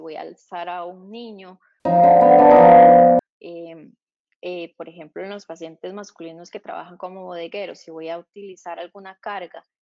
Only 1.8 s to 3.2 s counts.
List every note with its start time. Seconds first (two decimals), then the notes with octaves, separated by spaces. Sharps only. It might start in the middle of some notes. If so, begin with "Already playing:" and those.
1.85 F3 D#4
2.04 D3
2.21 B3
2.39 D3 D4
2.51 D#4
2.56 F3